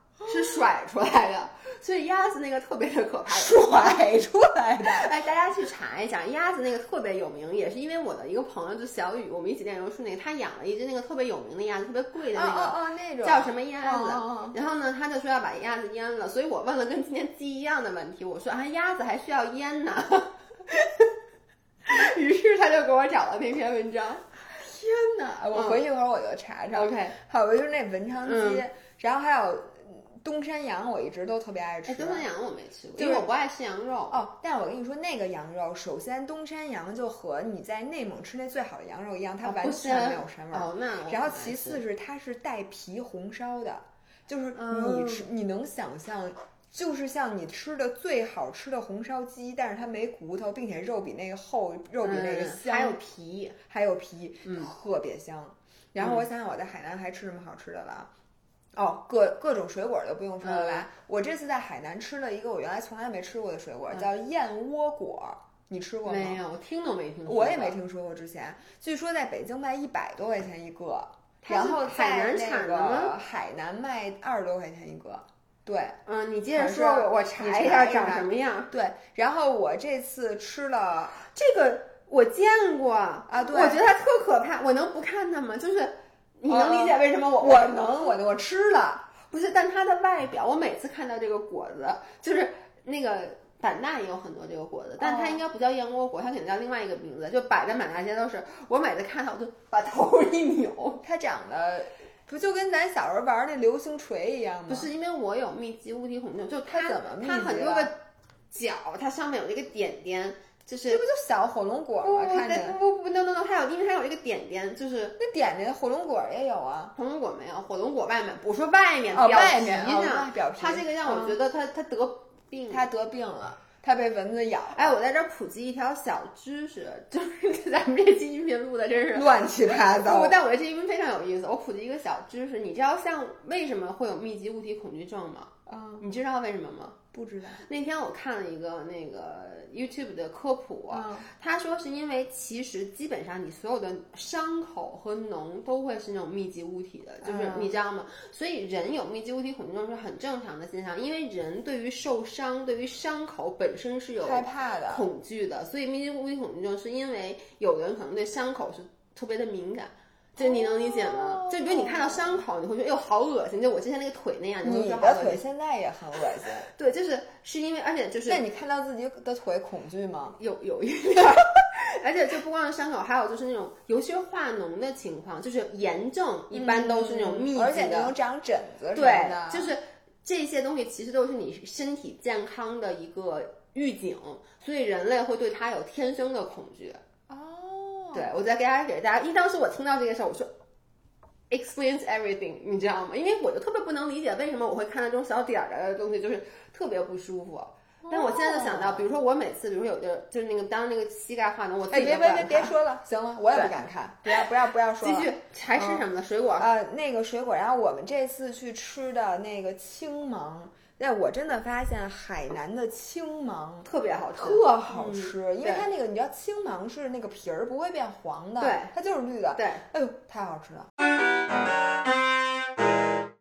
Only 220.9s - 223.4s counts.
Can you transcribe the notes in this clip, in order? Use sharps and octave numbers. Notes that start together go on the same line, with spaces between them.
D4 F#4
F#3 B3 E4 G4
A#2 D#3 F3 F#3 G#3 B3
D#3 F#3 D4 C#5
C4
A#2 E3 G#3